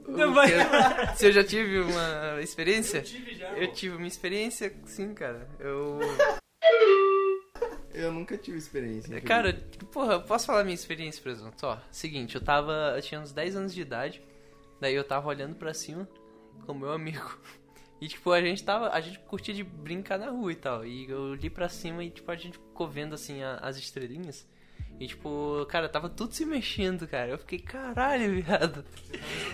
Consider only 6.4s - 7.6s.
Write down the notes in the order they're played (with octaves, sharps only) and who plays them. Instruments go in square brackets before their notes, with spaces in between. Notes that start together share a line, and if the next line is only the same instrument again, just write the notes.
[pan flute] E5
A#4
A4
G4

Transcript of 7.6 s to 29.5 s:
Eu nunca tive experiência. Cara, porra, eu posso falar minha experiência, presunto? Ó, seguinte, eu tava. Eu tinha uns 10 anos de idade. Daí eu tava olhando pra cima com meu amigo. E tipo, a gente tava. A gente curtia de brincar na rua e tal. E eu olhei pra cima e tipo, a gente ficou vendo assim a- as estrelinhas. E tipo, cara, tava tudo se mexendo, cara. Eu fiquei, caralho, viado.